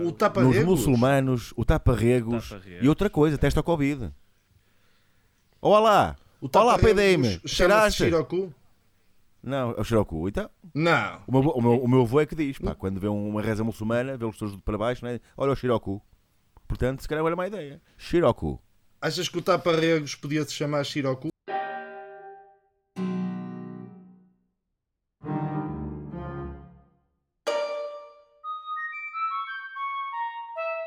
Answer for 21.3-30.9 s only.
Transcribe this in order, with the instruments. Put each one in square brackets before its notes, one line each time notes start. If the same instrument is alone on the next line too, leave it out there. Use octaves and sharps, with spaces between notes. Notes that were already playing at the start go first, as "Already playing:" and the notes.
[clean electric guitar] G4 D#5 G5
[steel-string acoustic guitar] B2 D#3 F#3 G#3 G4
[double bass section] D3 D#3 F3 G3
D2
C#2 F3
[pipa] A#4 D5
[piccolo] D#6
A#6
D7
E6
C#6
G6
C#6
A#5
E5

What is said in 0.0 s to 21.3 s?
o tapa- Nos Taparregos? muçulmanos, o tapa-regos Tapa-regos. e outra coisa, testa ao Covid. Olá! O Olá, PDM! Chama-se Cheiraste? Shiroku? Não, é o Shiroku. Então, Não. o meu, o, meu, o meu avô é que diz, pá, quando vê uma reza muçulmana, vê os todos para baixo, né? olha o Shiroku. Portanto, se calhar era uma ideia. Shiroku. Achas que o tapa-regos podia se chamar Shiroku?